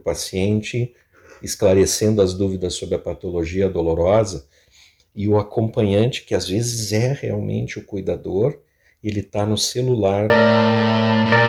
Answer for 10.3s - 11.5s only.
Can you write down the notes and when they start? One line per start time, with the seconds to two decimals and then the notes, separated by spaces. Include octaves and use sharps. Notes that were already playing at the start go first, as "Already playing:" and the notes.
Already playing: A2 A#4 D5
11.26 A2
11.32 A#2 A#4 D5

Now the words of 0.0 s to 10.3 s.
o paciente, esclarecendo as dúvidas sobre a patologia dolorosa, e o acompanhante, que às vezes é realmente o cuidador, ele está no celular